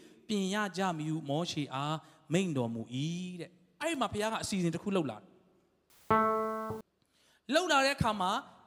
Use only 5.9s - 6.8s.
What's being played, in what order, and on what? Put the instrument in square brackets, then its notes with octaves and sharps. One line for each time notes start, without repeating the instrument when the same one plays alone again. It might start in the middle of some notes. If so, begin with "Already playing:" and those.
[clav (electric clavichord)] A3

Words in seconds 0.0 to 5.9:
ပြင်ရကြမည်ဟုမောရှေအားမိန့်တော်မူ၏တဲ့အဲ့ဒီမှာဘုရားကအစီအစဉ်တစ်ခုလှုပ်လာ